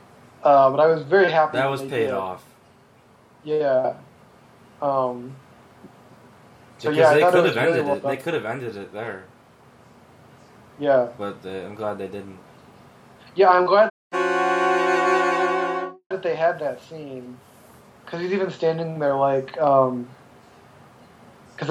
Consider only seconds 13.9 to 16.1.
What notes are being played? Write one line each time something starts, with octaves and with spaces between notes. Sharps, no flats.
F3 C#4 F#4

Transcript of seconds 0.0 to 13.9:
Uh, but I was very happy That was they paid did. off. Yeah. Um, So, Because yeah, they could have really ended well it. They could have ended it there, yeah. but uh, I'm glad they didn't. Yeah, I'm glad